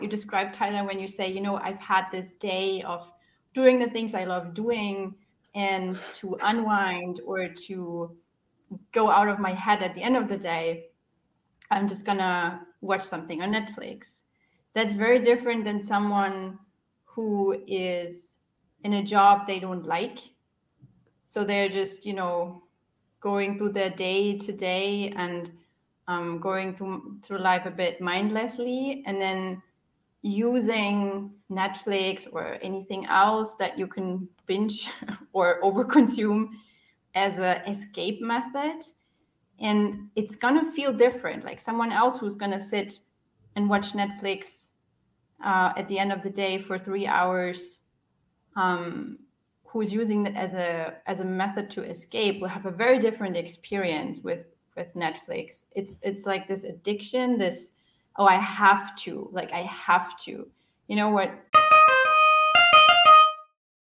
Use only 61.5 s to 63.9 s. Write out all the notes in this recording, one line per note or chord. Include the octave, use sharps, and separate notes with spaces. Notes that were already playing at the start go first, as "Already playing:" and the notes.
D#5
D#5
C5
D#5
F5
D#5
F5
D#5